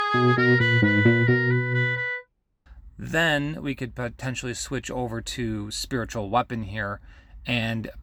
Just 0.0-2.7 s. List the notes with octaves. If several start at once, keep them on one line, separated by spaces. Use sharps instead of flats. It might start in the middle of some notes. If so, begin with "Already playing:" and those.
Already playing: G#4
B2
B2 A#4
A#2 B4
G#2 B4
A#2
B2 A#4
B4
B4
B4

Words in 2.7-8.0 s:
then we could potentially switch over to spiritual weapon here and